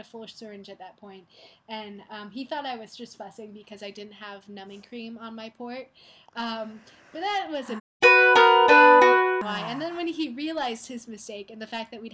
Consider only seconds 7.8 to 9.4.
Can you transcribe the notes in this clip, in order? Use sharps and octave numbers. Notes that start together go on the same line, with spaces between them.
F#4 B4
B3 A#4
D4 B4
F#4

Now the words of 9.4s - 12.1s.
why. And then when he realized his mistake and the fact that we'd